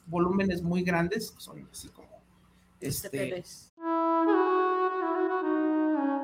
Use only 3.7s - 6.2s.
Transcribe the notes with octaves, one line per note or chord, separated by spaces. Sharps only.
E4
G#4
F#4
F#4
E4
F#4
F#4
D#4
C#4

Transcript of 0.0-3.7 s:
volúmenes muy grandes, son así como, este,